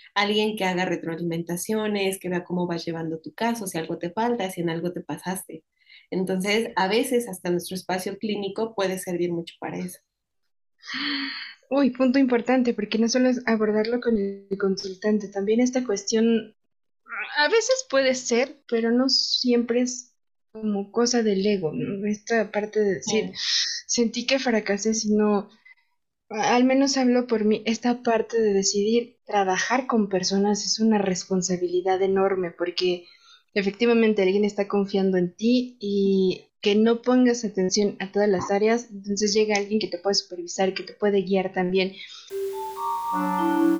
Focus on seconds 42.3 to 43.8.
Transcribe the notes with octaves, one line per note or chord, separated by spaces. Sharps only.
G4
A5
A#5 C#6 D6
F#3 D4
E4